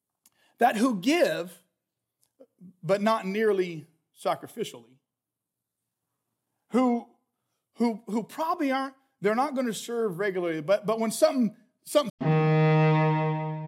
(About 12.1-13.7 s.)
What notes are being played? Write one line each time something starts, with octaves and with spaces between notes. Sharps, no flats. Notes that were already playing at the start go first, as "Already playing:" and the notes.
D#3